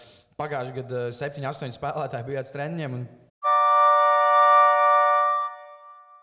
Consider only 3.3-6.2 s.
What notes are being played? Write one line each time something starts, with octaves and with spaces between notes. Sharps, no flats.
D5 F#5 A#5 D6